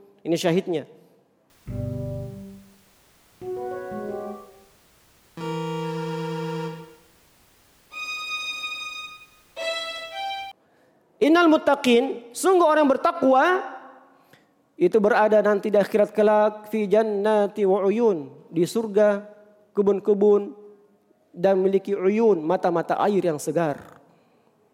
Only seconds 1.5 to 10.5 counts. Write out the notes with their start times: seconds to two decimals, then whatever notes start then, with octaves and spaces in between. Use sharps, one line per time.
1.67 G1 B2 G3
3.42 F#4
3.57 B4
3.71 C#5
3.92 G#3
4.09 G4
5.37 E3 A#4
7.93 D#6
9.60 E5
10.12 G5